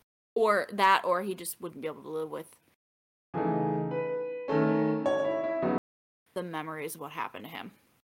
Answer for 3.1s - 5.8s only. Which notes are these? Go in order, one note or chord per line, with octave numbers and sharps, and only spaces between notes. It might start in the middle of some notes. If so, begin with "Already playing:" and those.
C#3 E3 A3 D#4 G#4
B4
D#3 A3 C#4
C#5
E4
E4
C#3 F#3 B3 D#4 F#4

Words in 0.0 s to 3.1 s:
Or that, or he just wouldn't be able to live with